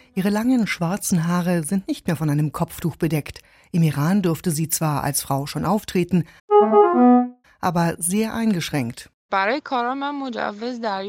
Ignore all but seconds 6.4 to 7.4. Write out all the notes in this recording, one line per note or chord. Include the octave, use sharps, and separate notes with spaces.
G#4
A3
G#4
F4
B3